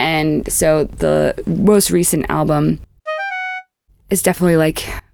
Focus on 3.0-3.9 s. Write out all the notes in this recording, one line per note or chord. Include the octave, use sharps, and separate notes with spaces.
D#5
G5
F#5